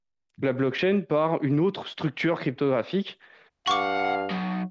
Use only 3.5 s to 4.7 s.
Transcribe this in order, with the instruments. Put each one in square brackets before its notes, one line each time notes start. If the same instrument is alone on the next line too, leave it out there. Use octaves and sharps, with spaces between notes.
[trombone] G2 [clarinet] F5 [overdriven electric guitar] F#5 [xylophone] C#6 D6
[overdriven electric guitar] F#3 D#4